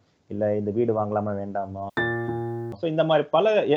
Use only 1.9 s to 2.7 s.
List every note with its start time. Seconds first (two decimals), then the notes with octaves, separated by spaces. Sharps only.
1.97 A#2 A6
2.28 A#2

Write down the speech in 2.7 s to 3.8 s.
ஸோ இந்த மாதிரி பல